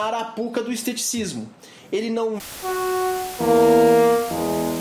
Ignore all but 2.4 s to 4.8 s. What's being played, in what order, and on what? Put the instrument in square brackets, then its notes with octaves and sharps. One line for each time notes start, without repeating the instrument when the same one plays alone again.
[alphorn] F#4
[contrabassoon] E2 [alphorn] A#3
[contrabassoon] E2 [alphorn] G#3